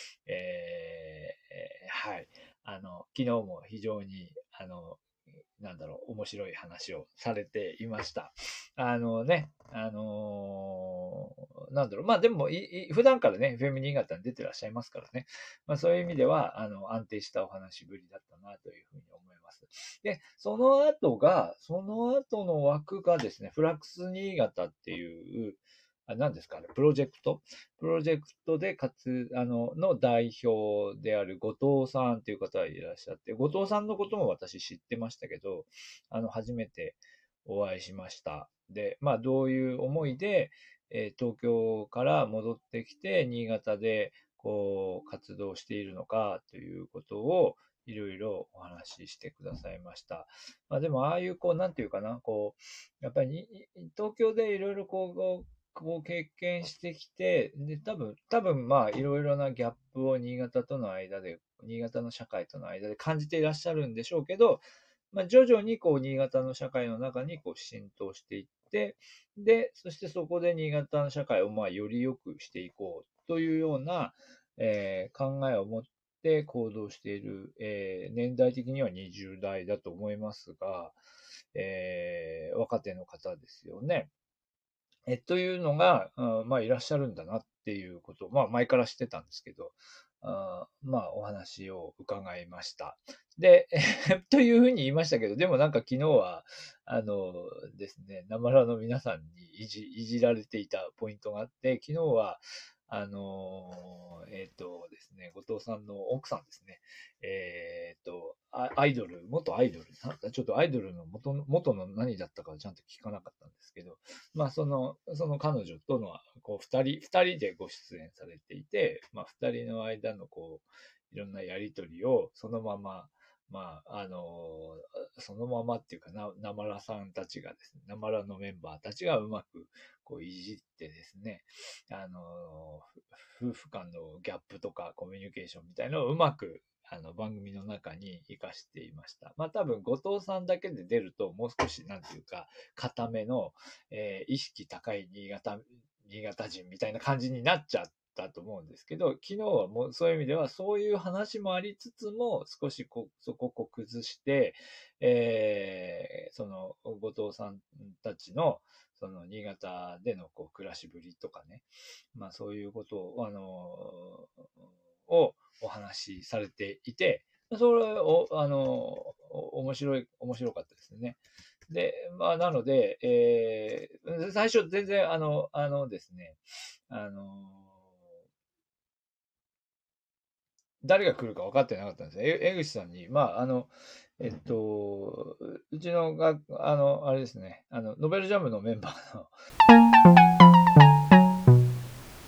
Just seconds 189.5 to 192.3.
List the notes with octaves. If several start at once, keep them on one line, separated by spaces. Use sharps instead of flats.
A5
A#3 G#5 A#5
G5 A5
F3
F#5 G#5
F3 B5
A#5
A5
D3 G#5 A#5
F#3 G#5 A#5
B2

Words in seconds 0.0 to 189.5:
えー、えはい。あの、昨日も非常に、あの、なんだろう、面白い話をされていました。あのね、あのー、なんだろう、まあでもい、普段からね、FM 新潟に出てらっしゃいますからね。まあそういう意味では、あの、安定したお話ぶりだったなというふうに思います。で、その後が、その後の枠がですね、フラックス新潟っていう、あ何ですか？ね、プロジェクト？プロジェクトでかつ、あの、の代表である後藤さんという方がいらっしゃって、後藤さんのことも私知ってましたけど、あの、初めてお会いしました。で、まあ、どういう思いで、えー、東京から戻ってきて、新潟で、こう、活動しているのかということを、いろいろお話ししてくださいました。まあでも、ああいう、こう、なんていうかな、こう、やっぱり東京でいろいろこう、を経験してきて、で、多分、多分まあ、いろいろなギャップを新潟との間で、新潟の社会との間で感じていらっしゃるんでしょうけど、まあ、徐々にこう、新潟の社会の中にこう、浸透していって、で、そしてそこで新潟の社会をまあ、より良くしていこうというような、えー、考えを持っ て行動している、えー、年代的には20代だと思いますが、えー、若手の方ですよね。え、というのが、うん、まあいらっしゃるんだなっていうこと、まあ前から知ってたんですけど、あまあお話を伺いました。で、というふうに言いましたけど、でもなんか昨日は、あのですね、ナマラの皆さんにいじ、いじられていたポイントがあって、昨日は、あのー、えっ、ー、とですね、後藤さんの奥さんですね。えっ、ー、と、アイドル、元アイドル、ちょっとアイドルの元の、元の何だったかちゃんと聞かなかったんですけど、まあその、その彼女との、こう、二人、二人でご出演されていて、まあ二人の間のこう、いろんなやりとりをそのまま、まあ、あの、そのままっていうかな、なまらさんたちがですね、なまらのメンバーたちがうまく、こう、いじってですね、あの、夫婦間のギャップとかコミュニケーションみたいのをうまく、あの、番組の中に活かしていました。まあ多分、後藤さんだけで出ると、もう少し、なんていうか、固めの、えー、意識高い新潟、新潟人みたいな感じになっちゃったと思うんですけど、昨日はもうそういう意味ではそういう話もありつつも少しこそこを崩して、えー、その後藤さんたちのその新潟でのこう暮らしぶりとかね、まあそういうことを、あの、をお話しされていて、それを、あの、面白い、面白かったですね。で、まあ、なので、えー、最初全然、あの、あのですね、あの、誰が来るか分かってなかったんですよ。江口さんに、まあ、あの、えっと、うちのが、あの、あれですね、あの、ノベルジャムのメンバーの、